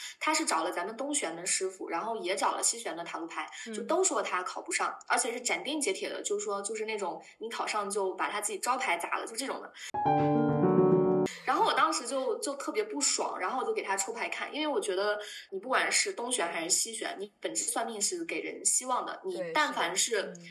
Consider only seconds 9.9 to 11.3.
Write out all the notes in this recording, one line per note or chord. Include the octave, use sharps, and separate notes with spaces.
G#5
D3 G5
D3
A#3
D3
F#3
F#3
F#3
D3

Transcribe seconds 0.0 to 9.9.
他是找了咱们东玄的师傅，然后也找了西玄的塔罗牌，就都说他考不上，而且是斩钉截铁的，就是说就是那种你考上就把他自己招牌砸了，就这种的。